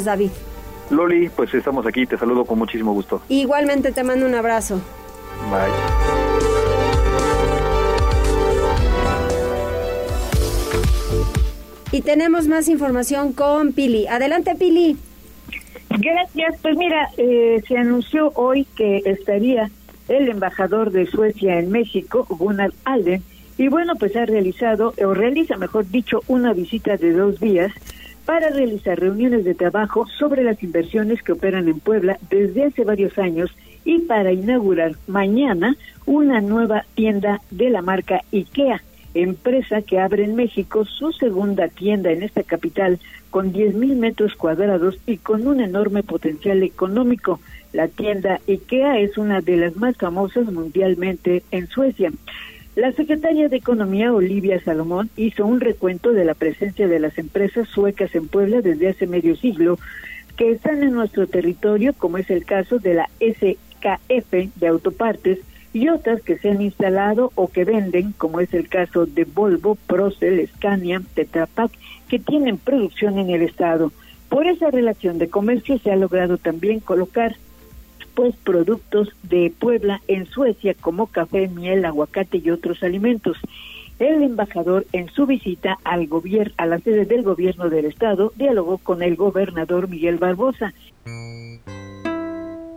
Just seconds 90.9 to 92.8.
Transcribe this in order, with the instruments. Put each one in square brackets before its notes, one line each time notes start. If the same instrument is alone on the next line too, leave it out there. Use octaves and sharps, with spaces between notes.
[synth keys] A#2 C#7 D7
G2 C5 B6
[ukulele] E4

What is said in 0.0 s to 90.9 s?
David. Loli, pues estamos aquí, te saludo con muchísimo gusto. Igualmente te mando un abrazo. Bye. Y tenemos más información con Pili. Adelante, Pili. Gracias. Pues mira, eh, se anunció hoy que estaría el embajador de Suecia en México, Gunnar Alden, y bueno, pues ha realizado, o realiza, mejor dicho, una visita de dos días para realizar reuniones de trabajo sobre las inversiones que operan en Puebla desde hace varios años y para inaugurar mañana una nueva tienda de la marca IKEA empresa que abre en México su segunda tienda en esta capital con 10 mil metros cuadrados y con un enorme potencial económico. La tienda IKEA es una de las más famosas mundialmente en Suecia. La secretaria de Economía, Olivia Salomón, hizo un recuento de la presencia de las empresas suecas en Puebla desde hace medio siglo que están en nuestro territorio, como es el caso de la SKF de autopartes, y otras que se han instalado o que venden, como es el caso de Volvo, Procel, Scania, Tetra Pak, que tienen producción en el estado. Por esa relación de comercio se ha logrado también colocar pues productos de Puebla en Suecia como café, miel, aguacate y otros alimentos. El embajador en su visita al gobierno a la sede del gobierno del estado dialogó con el gobernador Miguel Barbosa